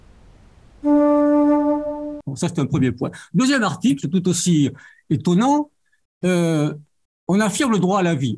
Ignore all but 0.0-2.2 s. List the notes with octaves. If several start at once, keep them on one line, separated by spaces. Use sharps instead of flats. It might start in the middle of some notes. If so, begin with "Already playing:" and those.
D4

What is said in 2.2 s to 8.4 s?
Bon, ça, c'est un premier point. Deuxième article, tout aussi étonnant, euh, on affirme le droit à la vie.